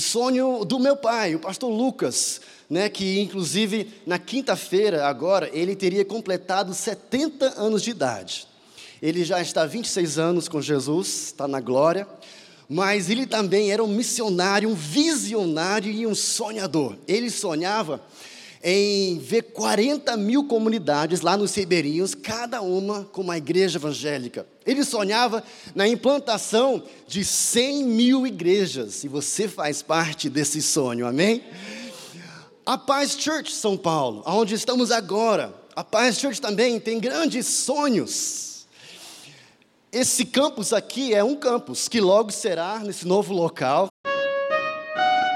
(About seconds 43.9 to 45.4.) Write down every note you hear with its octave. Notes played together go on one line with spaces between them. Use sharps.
C#5
D#5
F#5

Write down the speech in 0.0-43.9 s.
sonho do meu pai, o pastor Lucas, né, que inclusive na quinta-feira, agora, ele teria completado 70 anos de idade. Ele já está há 26 anos com Jesus, está na glória, mas ele também era um missionário, um visionário e um sonhador. Ele sonhava em ver 40 mil comunidades lá nos Ribeirinhos, cada uma com uma igreja evangélica. Ele sonhava na implantação de 100 mil igrejas, e você faz parte desse sonho, amém? A Paz Church São Paulo, onde estamos agora, a Paz Church também tem grandes sonhos. Esse campus aqui é um campus que logo será nesse novo local,